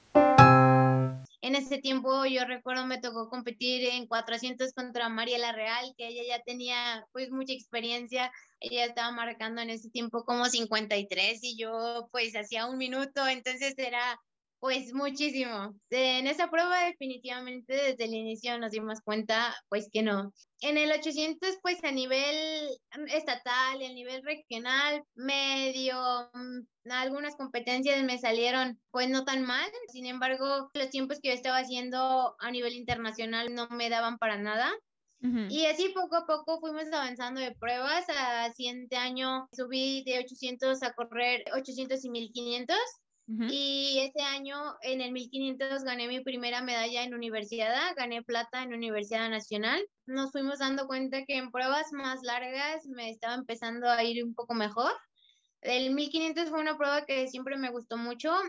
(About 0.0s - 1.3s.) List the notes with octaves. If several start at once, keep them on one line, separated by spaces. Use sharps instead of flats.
C4 D4
C3 G#5 E6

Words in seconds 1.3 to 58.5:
En ese tiempo yo recuerdo me tocó competir en 400 contra Mariela Real, que ella ya tenía pues mucha experiencia, ella estaba marcando en ese tiempo como 53 y yo pues hacía un minuto, entonces era pues muchísimo. En esa prueba definitivamente desde el inicio nos dimos cuenta pues que no. En el 800 pues a nivel estatal y a nivel regional medio mm, algunas competencias me salieron pues no tan mal. Sin embargo, los tiempos que yo estaba haciendo a nivel internacional no me daban para nada. Y así poco a poco fuimos avanzando de pruebas. A siguiente año subí de 800 a correr 800 y 1500. Y ese año en el 1500 gané mi primera medalla en universidad, gané plata en Universidad Nacional. Nos fuimos dando cuenta que en pruebas más largas me estaba empezando a ir un poco mejor. El 1500 fue una prueba que siempre me gustó mucho.